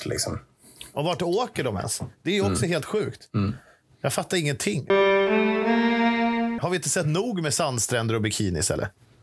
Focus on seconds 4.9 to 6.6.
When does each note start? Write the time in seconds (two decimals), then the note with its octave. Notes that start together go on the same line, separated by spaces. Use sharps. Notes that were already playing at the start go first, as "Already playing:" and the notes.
Already playing: G3
5.29 A3
5.64 A#3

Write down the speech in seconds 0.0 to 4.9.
Liksom? Och vart åker de ens? Det är ju också helt sjukt. Jag fattar ingenting.